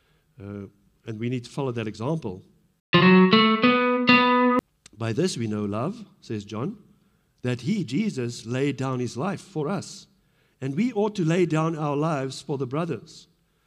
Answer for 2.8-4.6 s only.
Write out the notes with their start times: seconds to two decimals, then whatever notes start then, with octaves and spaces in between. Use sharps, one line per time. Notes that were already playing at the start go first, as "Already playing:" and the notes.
2.94 F3
3.02 F#3
3.33 A3
3.63 B3
4.09 B3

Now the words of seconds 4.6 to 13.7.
By this we know love, says John, that he, Jesus, laid down his life for us. And we ought to lay down our lives for the brothers.